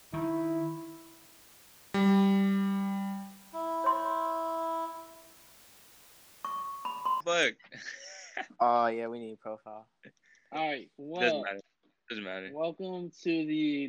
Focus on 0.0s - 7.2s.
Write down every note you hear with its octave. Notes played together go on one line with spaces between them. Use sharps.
D#3 E4
G3
E4
C#5 C6
C#6
B5
C6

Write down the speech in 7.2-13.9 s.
fuck? Oh yeah, we need a profile. All right. Well, Doesn't matter. Doesn't matter. welcome to the